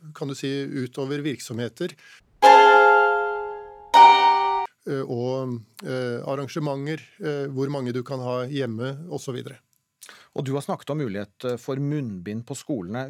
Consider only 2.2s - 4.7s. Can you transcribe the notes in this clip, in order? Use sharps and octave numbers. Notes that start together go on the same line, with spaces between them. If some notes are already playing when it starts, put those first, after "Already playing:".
G#4 C5 F5 A5
G4 F#5 A#5